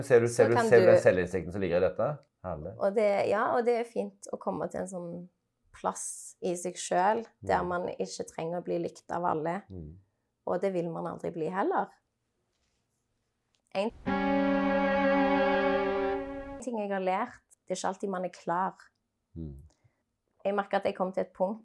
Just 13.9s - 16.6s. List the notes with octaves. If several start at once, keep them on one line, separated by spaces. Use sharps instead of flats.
G3 C#4